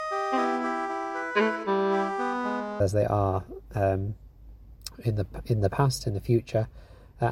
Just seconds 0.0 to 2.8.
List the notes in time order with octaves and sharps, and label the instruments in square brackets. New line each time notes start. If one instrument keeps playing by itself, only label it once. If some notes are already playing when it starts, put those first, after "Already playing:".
Already playing: [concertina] D#5
G4
[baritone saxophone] C4
[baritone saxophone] B3 [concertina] E4
[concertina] G4
E4
B4
[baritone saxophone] G#3
[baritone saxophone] A3 [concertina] E4
[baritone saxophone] G3 [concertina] E4
[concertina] G4
B3
G#3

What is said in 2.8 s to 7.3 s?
as they are um, in the in the past, in the future, uh,